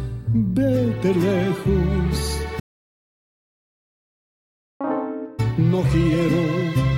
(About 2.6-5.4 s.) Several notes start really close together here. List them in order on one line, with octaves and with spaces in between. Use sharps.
C#4 D#4 C4 A4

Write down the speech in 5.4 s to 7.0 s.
no quiero